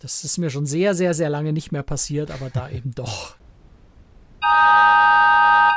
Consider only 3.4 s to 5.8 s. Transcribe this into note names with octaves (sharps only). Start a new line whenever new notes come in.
G#5 A#5 D#6 G6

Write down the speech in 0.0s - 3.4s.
Das ist mir schon sehr, sehr, sehr lange nicht mehr passiert, aber da eben doch.